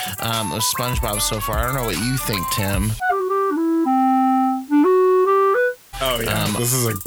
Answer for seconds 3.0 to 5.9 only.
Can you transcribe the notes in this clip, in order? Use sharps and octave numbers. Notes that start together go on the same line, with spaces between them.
F#5
G4
F#4
G4
D4
E4
C4
D4
F#4
G4
B4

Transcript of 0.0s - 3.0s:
um, of SpongeBob so far. I don't know what you think, Tim.